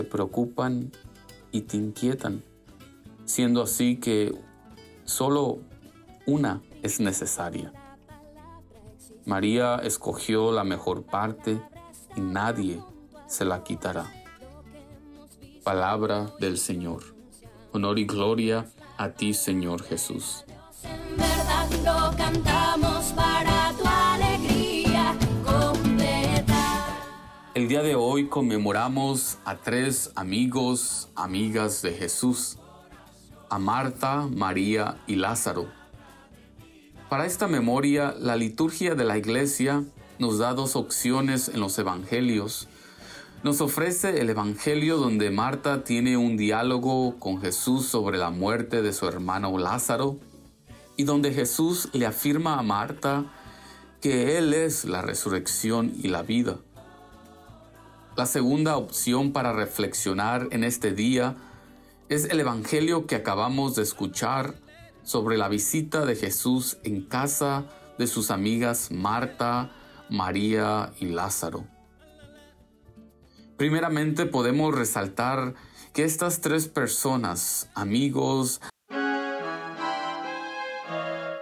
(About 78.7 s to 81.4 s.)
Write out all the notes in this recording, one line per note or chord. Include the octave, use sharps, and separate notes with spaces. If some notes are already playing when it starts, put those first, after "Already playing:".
C#4 G#4 F#5
E3 G#5
E3 D4 E4 G5 B5 C6
C5 G#5
E3 C#5 D#5 F5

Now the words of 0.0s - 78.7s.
preocupan y te inquietan, siendo así que solo una es necesaria. María escogió la mejor parte y nadie se la quitará. Palabra del Señor. Honor y gloria a ti, Señor Jesús. En verdad lo cantamos para tu alegría completa. El día de hoy conmemoramos a tres amigos, amigas de Jesús, a Marta, María y Lázaro. Para esta memoria, la liturgia de la iglesia nos da dos opciones en los evangelios nos ofrece el Evangelio donde Marta tiene un diálogo con Jesús sobre la muerte de su hermano Lázaro y donde Jesús le afirma a Marta que Él es la resurrección y la vida. La segunda opción para reflexionar en este día es el Evangelio que acabamos de escuchar sobre la visita de Jesús en casa de sus amigas Marta, María y Lázaro. Primeramente podemos resaltar que estas tres personas, amigos,